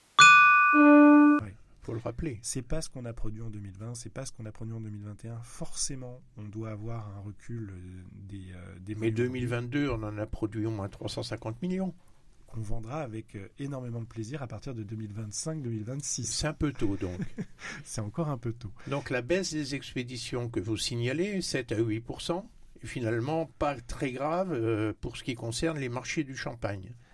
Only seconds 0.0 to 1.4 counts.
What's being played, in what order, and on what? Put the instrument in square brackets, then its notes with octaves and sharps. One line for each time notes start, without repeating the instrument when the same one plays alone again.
[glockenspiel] D6 F#6 D#7
[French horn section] D4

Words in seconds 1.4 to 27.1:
Oui. Faut le rappeler. C'est pas ce qu'on a produit en 2020, c'est pas ce qu'on a produit en 2021. Forcément, on doit avoir un recul des, des Mais 2022, on en a produit au moins 350 millions qu'on vendra avec euh, énormément de plaisir à partir de 2025-2026. C'est un peu tôt donc. C'est encore un peu tôt. Donc la baisse des expéditions que vous signalez, 7 à 8 est finalement pas très grave euh, pour ce qui concerne les marchés du champagne.